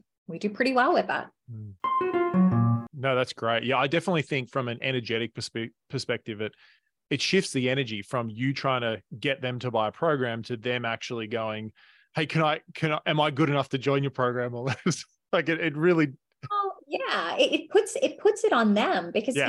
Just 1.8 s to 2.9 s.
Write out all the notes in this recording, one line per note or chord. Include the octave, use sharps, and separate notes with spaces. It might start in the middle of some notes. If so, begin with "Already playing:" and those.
C6
F#4
F4
F#3
A#2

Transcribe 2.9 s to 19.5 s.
No, that's great. Yeah, I definitely think from an energetic perspe- perspective, it it shifts the energy from you trying to get them to buy a program to them actually going, "Hey, can I? Can I? Am I good enough to join your program?" Or like it, it really, Oh yeah, it, it puts it puts it on them because Yeah.